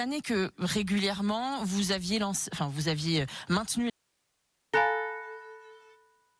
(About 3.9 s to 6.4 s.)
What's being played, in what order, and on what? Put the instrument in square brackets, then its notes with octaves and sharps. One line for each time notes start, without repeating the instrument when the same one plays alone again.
[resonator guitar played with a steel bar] A4 [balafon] F5 G#5 A#5 [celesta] B5 F#6 A#6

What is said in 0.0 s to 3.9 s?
années que régulièrement vous aviez lancé, enfin vous aviez maintenu